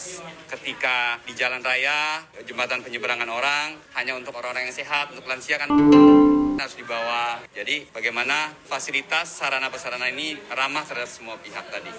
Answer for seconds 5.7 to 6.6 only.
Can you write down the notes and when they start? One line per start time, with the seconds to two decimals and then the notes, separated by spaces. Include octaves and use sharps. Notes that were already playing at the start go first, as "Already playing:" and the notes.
Already playing: D4 E4
5.78 D3
5.92 G3 C4
6.07 G3